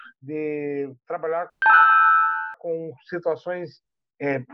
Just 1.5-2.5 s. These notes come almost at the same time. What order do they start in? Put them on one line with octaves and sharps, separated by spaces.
G6 A5 E6 F#6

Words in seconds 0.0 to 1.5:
de trabalhar